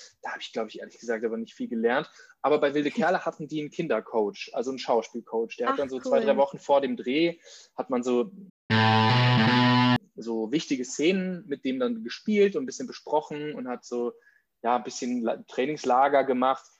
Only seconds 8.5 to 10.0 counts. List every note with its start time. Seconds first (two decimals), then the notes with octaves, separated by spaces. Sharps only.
8.71 A2
9.09 B2
9.38 A2
9.47 B2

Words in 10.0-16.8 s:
so wichtige Szenen mit dem dann gespielt und ein bisschen besprochen und hat so, ja, ein bisschen La- Trainingslager gemacht.